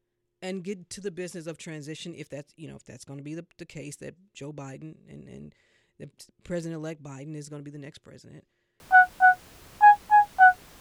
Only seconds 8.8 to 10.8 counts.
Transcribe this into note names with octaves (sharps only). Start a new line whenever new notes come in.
F#5
F#5
G#5
G#5
F#5